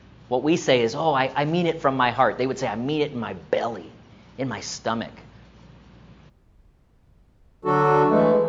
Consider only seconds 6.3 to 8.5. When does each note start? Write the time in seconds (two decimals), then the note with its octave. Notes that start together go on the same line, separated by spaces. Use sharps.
7.65 D3 F#3 D4 F#4 A4
8.09 E3 G#3 A3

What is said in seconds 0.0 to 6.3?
What we say is, oh, I, I mean it from my heart. They would say, I mean it in my belly, in my stomach.